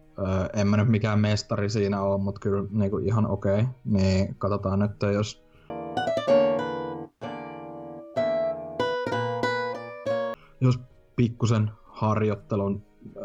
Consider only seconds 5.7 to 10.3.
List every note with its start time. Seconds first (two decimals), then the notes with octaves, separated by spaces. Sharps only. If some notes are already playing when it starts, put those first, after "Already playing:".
Already playing: E2 D3 A#3 D5
5.97 F#5
6.07 E5
6.17 D5
6.27 E2 D3 A#3 C#5
6.59 B4
7.21 E2 D3 A#3 D5
8.16 E2 D3 A#3 E5
8.80 B4
9.06 A#4
9.11 A#2 A#3 B4
9.43 B4
9.75 D5
10.05 A#2 A#3 C#5